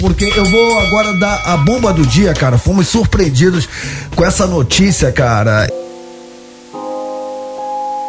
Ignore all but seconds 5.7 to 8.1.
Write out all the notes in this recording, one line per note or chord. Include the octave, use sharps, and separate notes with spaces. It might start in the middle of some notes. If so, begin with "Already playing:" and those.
Already playing: F3 B3 D4
G#3 C4 D#4
G#5